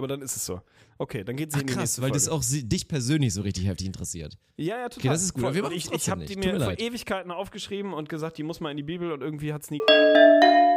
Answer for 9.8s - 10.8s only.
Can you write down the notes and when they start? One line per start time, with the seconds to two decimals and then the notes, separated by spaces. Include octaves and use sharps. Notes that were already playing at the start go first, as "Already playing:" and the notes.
Already playing: A4
9.88 D4 D#5
10.15 D4 E5
10.42 F#4 F5